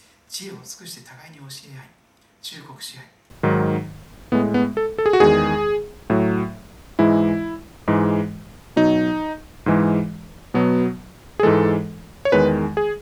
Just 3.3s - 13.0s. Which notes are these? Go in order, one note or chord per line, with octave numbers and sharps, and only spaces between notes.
G#2 D#3 F#3
A2 G#3 B3
B3
A4
A4
G#4
F#4
E2 D#3 G#3 G#4
A2 F#3
G#2 E3 G#3 E4
G#2 E3 G#3
B2 F#3 D#4
G#2 E3 G#3
B2 F#3 B3
G#4
G#2 E3 G#3 A4
C#5
E2 D#3 G#3 B4
G#4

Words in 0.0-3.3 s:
知恵を尽くして互いに教え合い忠告し合い